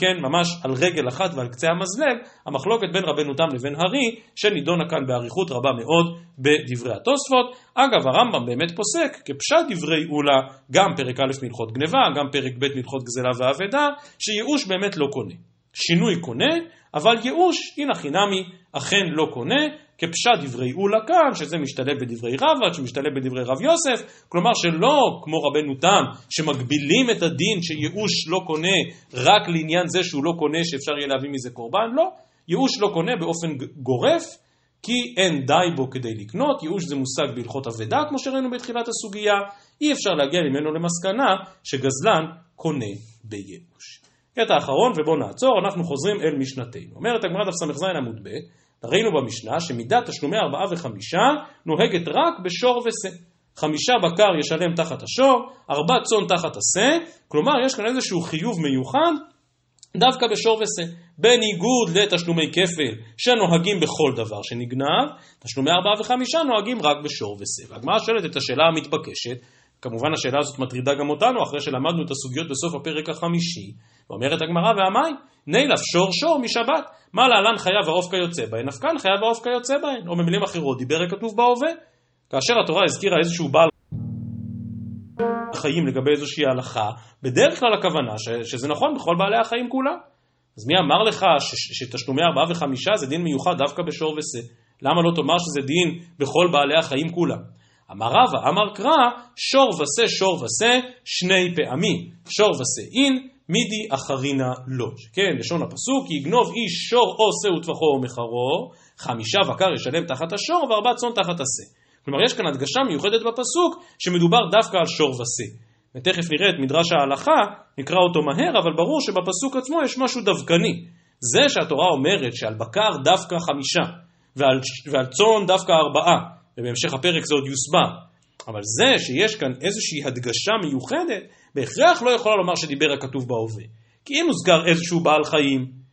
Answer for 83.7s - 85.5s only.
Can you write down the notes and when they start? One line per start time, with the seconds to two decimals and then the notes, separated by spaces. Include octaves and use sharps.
83.92 G2 A#2 D#3
85.19 G#3 A#3 A#4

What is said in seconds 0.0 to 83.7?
כן ממש על רגל אחת ועל קצה המזלג המחלוקת בין רבנו תם לבין הרי שנידונה כאן באריכות רבה מאוד בדברי התוספות. אגב הרמב"ם באמת פוסק כפשט דברי אולה גם פרק א' מלכות גניבה גם פרק ב' מלכות גזלה ואבדה שייאוש באמת לא קונה. שינוי קונה אבל ייאוש הנה חינמי אכן לא קונה כפשט דברי אולה כאן, שזה משתלב בדברי רבא, שמשתלב בדברי רב יוסף, כלומר שלא כמו רבנו תם, שמגבילים את הדין שייאוש לא קונה רק לעניין זה שהוא לא קונה שאפשר יהיה להביא מזה קורבן, לא, ייאוש לא קונה באופן גורף, כי אין די בו כדי לקנות, ייאוש זה מושג בהלכות אבדה, כמו שראינו בתחילת הסוגיה, אי אפשר להגיע ממנו למסקנה שגזלן קונה בייאוש. קטע אחרון ובואו נעצור, אנחנו חוזרים אל משנתנו. אומרת הגמרא דף ס"ז עמוד ב' ראינו במשנה שמידת תשלומי ארבעה וחמישה נוהגת רק בשור ושה. חמישה בקר ישלם תחת השור, ארבע צאן תחת השה, כלומר יש כאן איזשהו חיוב מיוחד דווקא בשור ושה. בניגוד לתשלומי כפל שנוהגים בכל דבר שנגנב, תשלומי ארבעה וחמישה נוהגים רק בשור ושה. והגמרא שואלת את השאלה המתבקשת, כמובן השאלה הזאת מטרידה גם אותנו אחרי שלמדנו את הסוגיות בסוף הפרק החמישי, ואומרת הגמרא והמים, נילף שור שור משבת, מה להלן חייב העוף כיוצא בהן, נפקן חייב העוף כיוצא בהן, או במילים אחרות דיבר הכתוב בהווה. כאשר התורה הזכירה איזשהו בעל